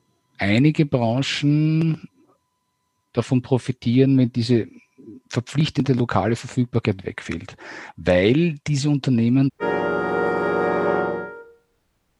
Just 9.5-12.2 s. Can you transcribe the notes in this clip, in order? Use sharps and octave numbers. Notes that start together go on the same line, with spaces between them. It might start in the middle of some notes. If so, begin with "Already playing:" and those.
E2 A#2 F#3 D4 G#4 A#4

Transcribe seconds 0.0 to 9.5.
einige Branchen davon profitieren, wenn diese verpflichtende lokale Verfügbarkeit wegfällt, weil diese Unternehmen